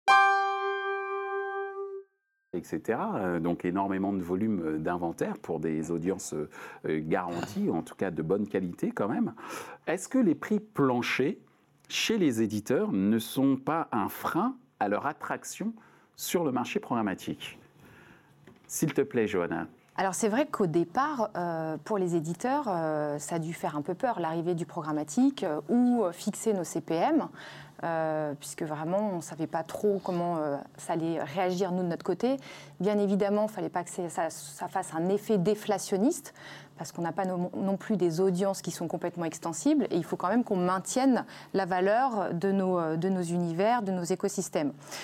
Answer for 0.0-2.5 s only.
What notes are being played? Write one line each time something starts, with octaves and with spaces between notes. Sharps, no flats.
G4 G5 C6 D6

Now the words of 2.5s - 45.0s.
etc., euh, donc énormément de volume euh, d'inventaire pour des audiences euh, garanties, en tout cas de bonne qualité quand même. Est-ce que les prix planchers chez les éditeurs ne sont pas un frein à leur attraction sur le marché programmatique? S'il te plaît, Johanna. Alors c'est vrai qu'au départ, pour les éditeurs, ça a dû faire un peu peur l'arrivée du programmatique ou fixer nos CPM. Euh, puisque vraiment on ne savait pas trop comment euh, ça allait réagir nous de notre côté. Bien évidemment, il ne fallait pas que ça, fasse un effet déflationniste, parce qu'on n'a pas non, plus des audiences qui sont complètement extensibles, et il faut quand même qu'on maintienne la valeur de nos, euh, de nos univers, de nos écosystèmes.